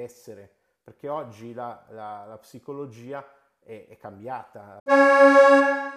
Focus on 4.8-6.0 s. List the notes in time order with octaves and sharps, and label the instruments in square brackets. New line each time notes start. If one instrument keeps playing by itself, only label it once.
[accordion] C#4 C#5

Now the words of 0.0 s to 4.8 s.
essere, perché oggi la, la, la psicologia è, è, cambiata